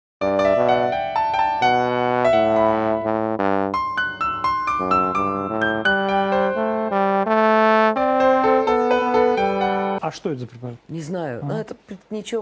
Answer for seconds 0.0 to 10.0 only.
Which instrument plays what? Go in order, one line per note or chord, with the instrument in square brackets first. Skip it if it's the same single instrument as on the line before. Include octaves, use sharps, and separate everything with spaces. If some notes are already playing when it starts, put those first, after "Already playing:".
[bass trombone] G2 [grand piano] D5
[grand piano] D5
E5
[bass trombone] B2
[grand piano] F#5
G5
A5
G5
A5
[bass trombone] B2 [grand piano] F#5
[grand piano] E5
[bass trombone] A2 [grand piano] F#5
[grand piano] B5
[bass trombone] A2
G2
[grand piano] C6
F#6
E6
C6
D6
[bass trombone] F#2
[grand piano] E6
[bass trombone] G2 [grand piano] D6
[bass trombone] A2
[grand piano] G6
[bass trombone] G3 [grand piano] F#6
[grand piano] G5
C5
[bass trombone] A3
G3
A3
[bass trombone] C4 [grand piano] D5
[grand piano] C5
A4
[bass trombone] B3 [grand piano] A4
[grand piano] B4
[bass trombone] B3
[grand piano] A4
[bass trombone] G3 [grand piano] G5
[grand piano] F#5